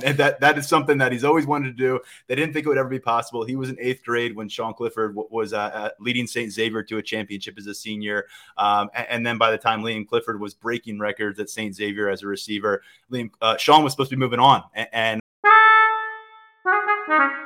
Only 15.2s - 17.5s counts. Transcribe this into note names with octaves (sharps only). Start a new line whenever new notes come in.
G#4
A4
F#4
G#4
G#4
D#4
C#4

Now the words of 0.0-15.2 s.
and that that is something that he's always wanted to do. They didn't think it would ever be possible. He was in eighth grade when Sean Clifford was uh, uh leading St. Xavier to a championship as a senior, um, and, and, then by the time Liam Clifford was breaking records at St. Xavier as a receiver, Liam uh, Sean was supposed to be moving on, and, and